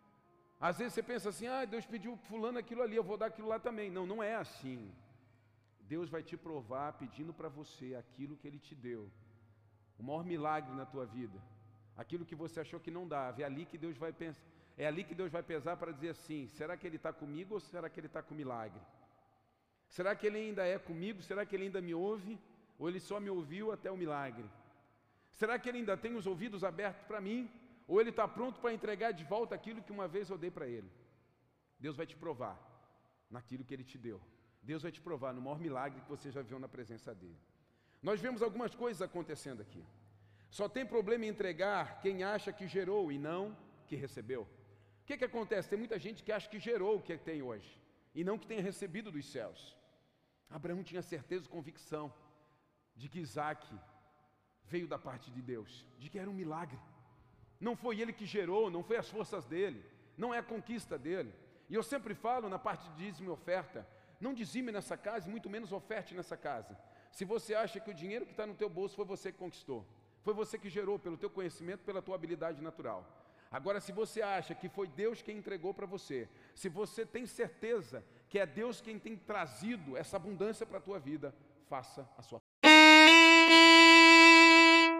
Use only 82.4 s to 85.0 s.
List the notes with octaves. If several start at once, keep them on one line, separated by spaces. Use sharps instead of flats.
D#4
E4
E4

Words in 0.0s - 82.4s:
Às vezes você pensa assim, ah, Deus pediu fulano aquilo ali, eu vou dar aquilo lá também. Não, não é assim. Deus vai te provar pedindo para você aquilo que Ele te deu. O maior milagre na tua vida. Aquilo que você achou que não dava. É ali que Deus vai pensar. É ali que Deus vai pesar para dizer assim: será que Ele está comigo ou será que Ele está com milagre? Será que ele ainda é comigo? Será que ele ainda me ouve? Ou ele só me ouviu até o milagre? Será que ele ainda tem os ouvidos abertos para mim? Ou ele está pronto para entregar de volta aquilo que uma vez eu dei para ele? Deus vai te provar naquilo que ele te deu. Deus vai te provar no maior milagre que você já viu na presença dele. Nós vemos algumas coisas acontecendo aqui. Só tem problema em entregar quem acha que gerou e não que recebeu. O que, que acontece? Tem muita gente que acha que gerou o que tem hoje e não que tenha recebido dos céus. Abraão tinha certeza e convicção de que Isaac veio da parte de Deus, de que era um milagre. Não foi ele que gerou, não foi as forças dele, não é a conquista dele. E eu sempre falo na parte de dízimo e oferta, não dizime nessa casa muito menos oferte nessa casa. Se você acha que o dinheiro que está no teu bolso foi você que conquistou, foi você que gerou pelo teu conhecimento, pela tua habilidade natural. Agora, se você acha que foi Deus quem entregou para você, se você tem certeza que é Deus quem tem trazido essa abundância para a tua vida, faça a sua